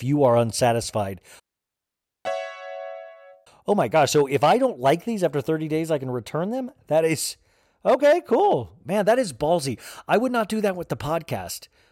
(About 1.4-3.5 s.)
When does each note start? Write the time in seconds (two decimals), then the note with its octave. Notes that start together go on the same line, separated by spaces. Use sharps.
2.25 C#5 E5 F#5